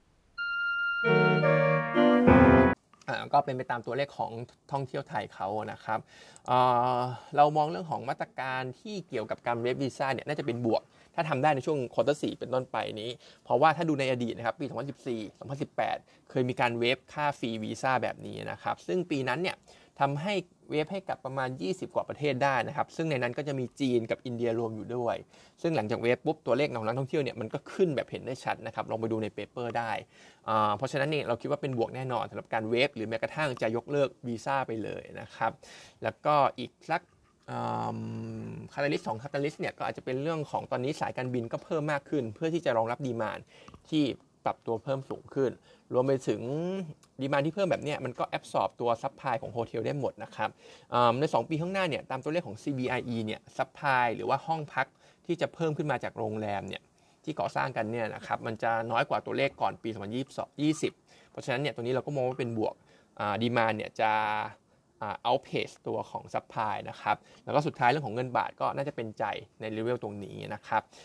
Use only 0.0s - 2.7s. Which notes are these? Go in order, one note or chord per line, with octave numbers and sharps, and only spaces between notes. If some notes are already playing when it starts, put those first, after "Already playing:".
F6
D#3 F#3 A3 A#4
A#3 C#5 D5
B3 D4 F4
D#1 F2 C3 F3 F#3 B4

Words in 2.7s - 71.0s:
ก็เป็นไปตามตัวเลขของท่องเที่ยวไทยเขานะครับ เรามองเรื่องของมาตรการที่เกี่ยวกับการ waive วีซ่าเนี่ยน่าจะเป็นบวก ถ้าทำได้ในช่วง quarter สี่เป็นต้นไปนี้ เพราะว่าถ้าดูในอดีตนะครับปี 2014 2018 เคยมีการ waive ค่าฟรีวีซ่าแบบนี้นะครับ ซึ่งปีนั้นเนี่ย ทำให้ waive ให้กับประมาณ 20 กว่าประเทศได้นะครับ ซึ่งในนั้นก็จะมีจีนกับอินเดียรวมอยู่ด้วย ซึ่งหลังจาก waive ปุ๊บตัวเลขของนักท่องเที่ยวเนี่ยมันก็ขึ้นแบบเห็นได้ชัดนะครับ ลองไปดูใน paper ได้ เพราะฉะนั้นเนี่ยเราคิดว่าเป็นบวกแน่นอนสำหรับการ waive หรือแม้กระทั่งจะยกเลิกวีซ่าไปเลยนะครับ แล้วก็อีกสัก catalyst ของ catalyst เนี่ยก็อาจจะเป็นเรื่องของตอนนี้สายการบินก็เพิ่มมากขึ้น เพื่อที่จะรองรับ demand ที่ปรับตัวเพิ่มสูงขึ้นรวมไปถึง demand ที่เพิ่มแบบนี้มันก็ absorb ตัว supply ของ hotel ได้หมดนะครับ ใน 2 ปีข้างหน้าเนี่ยตามตัวเลขของ CBIE เนี่ยซัพพลายหรือว่าห้องพัก ที่จะเพิ่มขึ้นมาจากโรงแรมเนี่ยที่ก่อสร้างกันเนี่ยนะครับมันจะน้อยกว่าตัวเลขก่อนปี 2020 เพราะฉะนั้นเนี่ยตัวนี้เราก็มองว่าเป็นบวก demand เนี่ยจะ outpace ตัวของ supply นะครับแล้วก็สุดท้ายเรื่องของเงินบาทก็น่าจะเป็นใจ ในเลเวลตรงนี้นะครับ